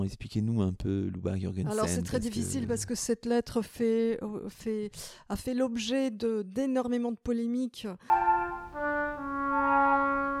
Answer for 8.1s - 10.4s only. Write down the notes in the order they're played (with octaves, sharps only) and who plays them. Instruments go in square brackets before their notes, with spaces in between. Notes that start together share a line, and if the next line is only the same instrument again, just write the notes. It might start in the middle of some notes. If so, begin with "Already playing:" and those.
Already playing: [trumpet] F4 [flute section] G5 A5
[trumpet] D4
C#4
[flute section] A5
G#5 A#5